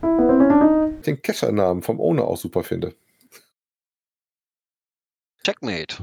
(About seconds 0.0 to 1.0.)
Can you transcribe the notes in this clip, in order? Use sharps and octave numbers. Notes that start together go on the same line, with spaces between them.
E4
B3
C4
C#4
D4
D#4